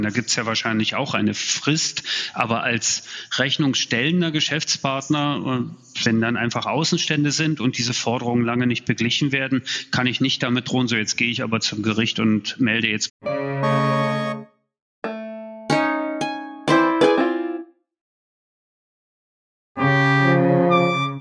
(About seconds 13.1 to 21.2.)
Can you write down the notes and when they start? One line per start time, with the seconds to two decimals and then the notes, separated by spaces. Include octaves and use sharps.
13.26 C#3 D5
13.63 A3 C#5 D#5 C#6
15.04 A3
15.70 C#4 D#4 C#5
16.21 G#5
16.68 E3 C4 E4 C5 D5
17.01 G#4 B4 D5 G#5
17.17 C4 F4
19.78 C#3 G4
20.20 F3
20.71 D6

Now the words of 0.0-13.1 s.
Da gibt es ja wahrscheinlich auch eine Frist, aber als rechnungsstellender Geschäftspartner, äh, wenn dann einfach Außenstände sind und diese Forderungen lange nicht beglichen werden, kann ich nicht damit drohen, so jetzt gehe ich aber zum Gericht und melde jetzt